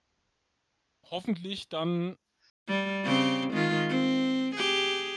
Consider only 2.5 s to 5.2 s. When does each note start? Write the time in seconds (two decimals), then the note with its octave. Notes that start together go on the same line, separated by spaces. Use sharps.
2.68 G3
3.04 C#3 C4 G4
3.53 D#3 G#3 F4
3.89 C4
4.56 G4 G#4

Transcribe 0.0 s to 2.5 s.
hoffentlich dann